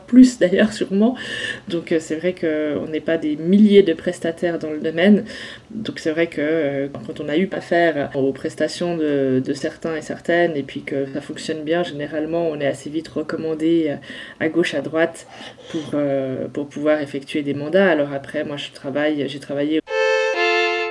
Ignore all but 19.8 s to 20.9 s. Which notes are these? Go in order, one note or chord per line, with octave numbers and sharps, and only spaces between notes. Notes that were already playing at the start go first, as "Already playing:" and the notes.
A4 C5
F4 A4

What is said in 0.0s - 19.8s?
plus d'ailleurs, sûrement. Donc, c'est vrai qu'on n'est pas des milliers de prestataires dans le domaine. Donc, c'est vrai que quand on a eu affaire aux prestations de, de certains et certains, et puis que ça fonctionne bien, généralement on est assez vite recommandé euh, à gauche, à droite pour, euh, pour pouvoir effectuer des mandats. Alors après, moi je travaille, j'ai travaillé